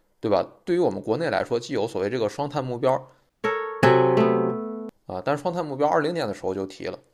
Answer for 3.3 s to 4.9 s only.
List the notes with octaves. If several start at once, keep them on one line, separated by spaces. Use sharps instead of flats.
A4 A#4 C#5
C3 F#3 G#4 A4
A3 B3